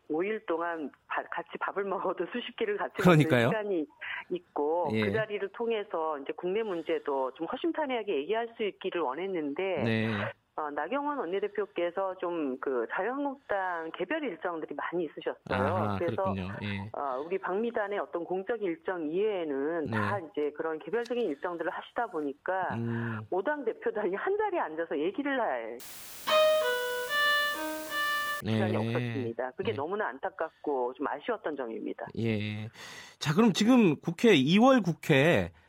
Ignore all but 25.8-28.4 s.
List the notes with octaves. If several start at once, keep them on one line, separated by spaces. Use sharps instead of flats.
D#5
B4
D5
D#4
D5